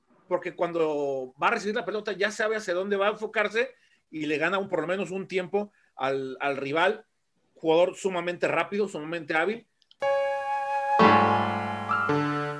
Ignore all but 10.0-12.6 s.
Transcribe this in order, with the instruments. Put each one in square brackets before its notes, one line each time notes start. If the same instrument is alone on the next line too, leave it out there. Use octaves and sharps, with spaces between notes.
[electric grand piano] C#5 [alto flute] G#5
[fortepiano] G#2 F4 C#6 [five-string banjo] G3 A3
[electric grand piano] D6 E6 F6
D3 A4